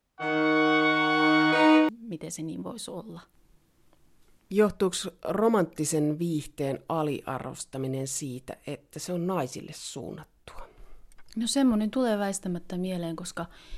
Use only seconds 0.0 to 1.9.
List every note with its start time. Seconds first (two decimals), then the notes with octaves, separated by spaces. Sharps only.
0.21 D#3 F#5 C#6
1.53 D#4 B4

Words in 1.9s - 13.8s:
miten se niin voisi olla. Johtuuko romanttisen viihteen aliarvostaminen siitä, että se on naisille suunnattua? No semmoinen tulee väistämättä mieleen, koska